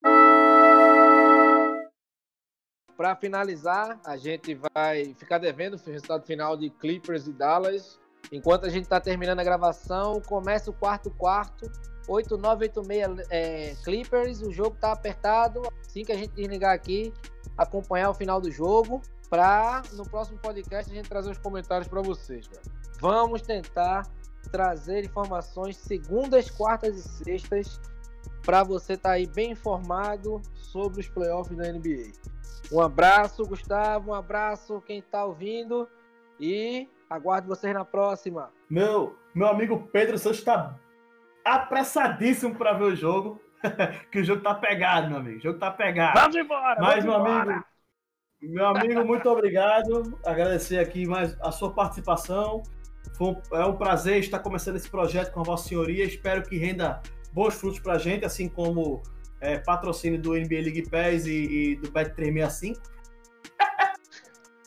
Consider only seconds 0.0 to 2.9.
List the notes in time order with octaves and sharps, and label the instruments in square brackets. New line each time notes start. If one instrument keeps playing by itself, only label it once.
[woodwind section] C#4 D#4 A4 E5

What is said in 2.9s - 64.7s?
para finalizar, a gente vai ficar devendo o resultado final de Clippers e Dallas. Enquanto a gente está terminando a gravação, começa o quarto quarto. 8986 é, Clippers, o jogo tá apertado. Assim que a gente desligar aqui, acompanhar o final do jogo. Pra no próximo podcast a gente trazer os comentários para vocês, cara. Vamos tentar trazer informações segundas, quartas e sextas para você estar aí bem informado sobre os playoffs da NBA. Um abraço, Gustavo, um abraço quem está ouvindo e aguardo vocês na próxima. Meu, meu amigo Pedro Santos está apressadíssimo para ver o jogo. que o jogo tá pegado, meu amigo. O jogo tá pegado. Vamos embora! Mas, meu vamos amigo, meu amigo, muito obrigado. Agradecer aqui mais a sua participação. É um prazer estar começando esse projeto com a Vossa Senhoria. Espero que renda bons frutos pra gente, assim como é, patrocínio do NBA League Pass e, e do Bet365.